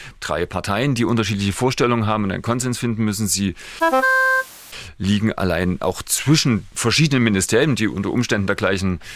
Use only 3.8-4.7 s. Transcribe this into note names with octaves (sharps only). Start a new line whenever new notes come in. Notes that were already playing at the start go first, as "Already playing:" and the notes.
E4
C4
C5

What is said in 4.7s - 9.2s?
liegen allein auch zwischen verschiedenen Ministerien, die unter Umständen der gleichen